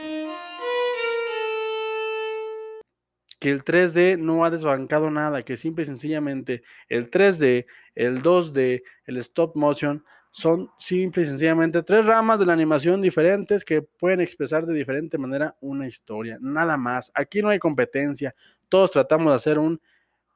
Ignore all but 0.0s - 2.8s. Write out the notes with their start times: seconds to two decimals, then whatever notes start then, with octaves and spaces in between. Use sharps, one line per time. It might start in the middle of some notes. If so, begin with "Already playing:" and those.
Already playing: D#4
0.27 F4
0.60 B4
0.95 A#4
1.28 A4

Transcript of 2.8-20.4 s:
que el 3D no ha desbancado nada, que simple y sencillamente el 3D, el 2D, el stop motion son simple y sencillamente tres ramas de la animación diferentes que pueden expresar de diferente manera una historia, nada más. Aquí no hay competencia, todos tratamos de hacer un